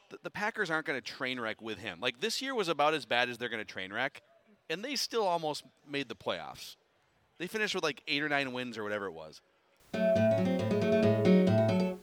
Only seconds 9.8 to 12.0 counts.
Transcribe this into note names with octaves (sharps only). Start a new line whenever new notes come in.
F#3 A3
A2 A3
C#4
F#3
C4
A2 C4
G#3
F#3 A3
A3
A2 G#3
F#3 D#4
A2 E4
F#4
F#3 A4
A4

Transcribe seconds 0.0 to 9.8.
The, the Packers aren't going to train wreck with him. Like this year was about as bad as they're going to train wreck, and they still almost made the playoffs. They finished with like eight or nine wins or whatever it was.